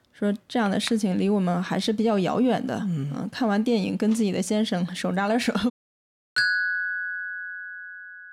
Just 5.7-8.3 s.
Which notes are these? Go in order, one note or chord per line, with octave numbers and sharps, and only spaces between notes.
F#6 G#6